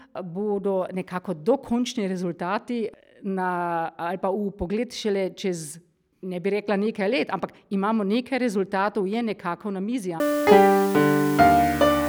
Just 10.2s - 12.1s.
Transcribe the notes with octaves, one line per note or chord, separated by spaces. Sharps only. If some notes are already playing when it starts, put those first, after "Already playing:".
Already playing: D4
G#4
G3 G4
D3
D#2 F5
D4 D5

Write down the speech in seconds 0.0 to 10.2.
bodo nekako dokončni rezultati na, ali pa v pogled šele čez ne bi rekla nekaj let, ampak imamo nekaj rezultatov, je nekako na mizi.